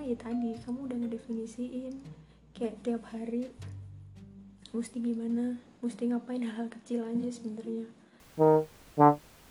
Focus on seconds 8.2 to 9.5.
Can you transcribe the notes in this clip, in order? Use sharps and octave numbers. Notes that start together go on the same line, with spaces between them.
D#3
D3